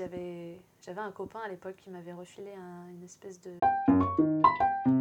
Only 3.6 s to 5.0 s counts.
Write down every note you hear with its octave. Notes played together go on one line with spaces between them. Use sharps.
G5
F#2
C#6
D#3
B5
G5
C3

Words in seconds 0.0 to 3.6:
J'avais j'avais un copain à l'époque qui m'avait refilé un- une espèce de